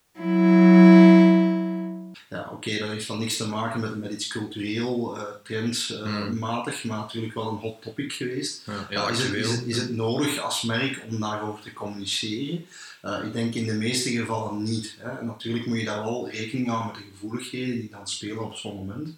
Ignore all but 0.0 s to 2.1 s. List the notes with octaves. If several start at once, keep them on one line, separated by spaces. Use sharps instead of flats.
F#3 E4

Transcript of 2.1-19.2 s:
Ja, oké, dat heeft dan niks te maken met, met iets cultureel, trendmatig, maar natuurlijk wel een hot topic geweest. Ja, is, het, is, het, is het nodig als merk om daarover te communiceren? Ik denk in de meeste gevallen niet. Hè. Natuurlijk moet je daar wel rekening houden met de gevoeligheden die dan spelen op zo'n moment.